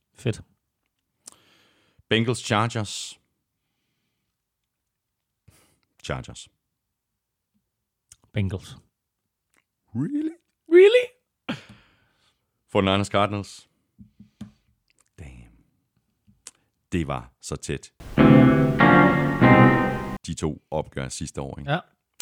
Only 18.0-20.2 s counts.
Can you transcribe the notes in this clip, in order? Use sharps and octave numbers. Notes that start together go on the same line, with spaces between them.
D2 C3 E3
F#2 D3 F3 A#3 C#4
C2 B2 G#3 C4 D#4